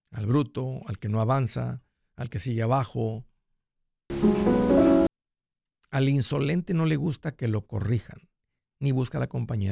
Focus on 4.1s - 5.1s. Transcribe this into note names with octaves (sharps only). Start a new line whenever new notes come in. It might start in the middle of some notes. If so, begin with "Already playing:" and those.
Already playing: C#2
F#3 G#3
B1 B3
F#3 C#4
E4
C#4